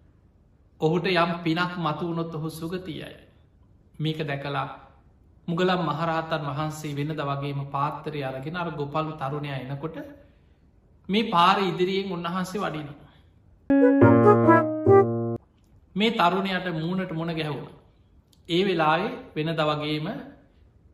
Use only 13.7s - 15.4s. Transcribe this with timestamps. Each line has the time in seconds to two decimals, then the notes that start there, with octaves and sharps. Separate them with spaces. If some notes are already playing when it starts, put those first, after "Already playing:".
Already playing: C#4
13.80 B4
14.01 A#2 A#4
14.23 G#4
14.44 D#4 E4
14.86 A#2 G4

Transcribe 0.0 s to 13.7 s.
ඔහුට යම් පිනක් මතු වුණොත් ඔහු සුගතියයි. මේක දැකලා මුගලම් මහරහතන් වහන්සේ වෙනද වගේම පාත්තරය අරගෙන අර ගොපලු තරුණය එනකොට මේ පාර ඉදිරියෙන් උන්වහන්සේ වඩිනවා.